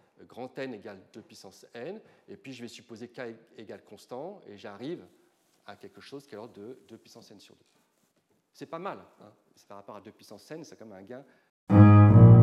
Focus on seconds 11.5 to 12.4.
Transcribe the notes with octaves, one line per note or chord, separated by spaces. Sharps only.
G#2
A#1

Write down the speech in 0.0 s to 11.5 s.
grand n égale 2 puissance n, et puis je vais supposer k égale constant, et j'arrive à quelque chose qui est l'ordre de 2 puissance n sur 2. C'est pas mal, hein par rapport à 2 puissance n, c'est quand même un gain.